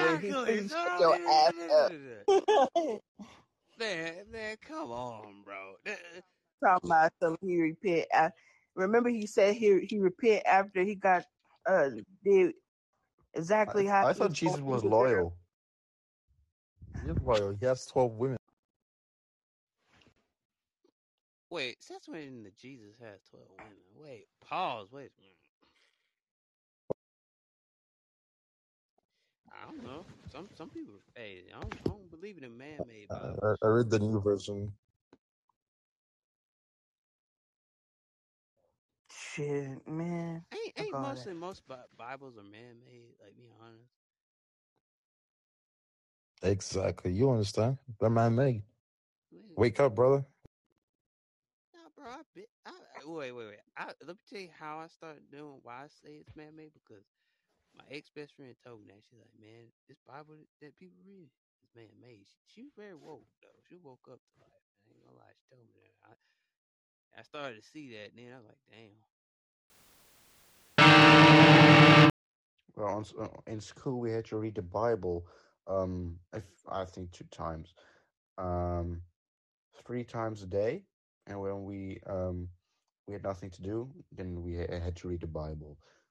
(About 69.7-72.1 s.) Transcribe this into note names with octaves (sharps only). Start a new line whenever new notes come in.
D3 D#3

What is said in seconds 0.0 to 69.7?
Exactly. So your ass up. Man, man, come on, bro. Talking about some he repent. I, remember he said he he repent after he got uh did exactly how I, I thought Jesus was to do it. loyal. He's loyal. He has 12 women. Wait, since when the Jesus has twelve women? Wait, pause. Wait. I don't know. Some some people, hey, I don't, I don't believe in a man-made Uh, I, I read the new version. Shit, man. Ain't Fuck ain't all mostly most Bibles are man-made. Like, be honest. Exactly. You understand? They're man made. Wake up, brother. Bro. I. I, wait, wait, wait. I, let me tell you how I started doing. Why I say it's man-made because my ex best friend told me that she's like, man, this Bible that people read is man-made. She, she was very woke though. She woke up to life. I ain't gonna lie. She told me that. I, I started to see that. And then I was like, damn.